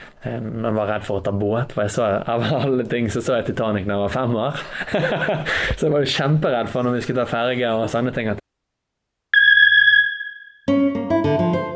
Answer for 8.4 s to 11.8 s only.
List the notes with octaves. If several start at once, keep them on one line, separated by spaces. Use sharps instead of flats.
G#6
C#4
A#3
E4
D3
F3
C5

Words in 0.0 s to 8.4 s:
Men Når jeg var redd for å ta båt, for jeg så, av alle ting så så jeg Titanic da jeg var fem år. så jeg var jo kjemperedd for når vi skulle ta ferge og sånne ting, at